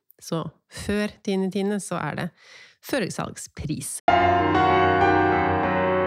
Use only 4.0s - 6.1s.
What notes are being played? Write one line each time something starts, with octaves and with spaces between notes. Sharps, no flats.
F#2 F4 F5
D#3
F#4 F#5
F#2
D#3 G4 G5
F#2
F#3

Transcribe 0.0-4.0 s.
Så før 10.10. så er det førsalgspris.